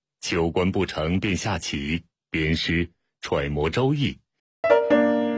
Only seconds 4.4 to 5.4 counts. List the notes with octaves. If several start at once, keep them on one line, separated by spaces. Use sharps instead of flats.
E5
A#4 D5
A#3 D4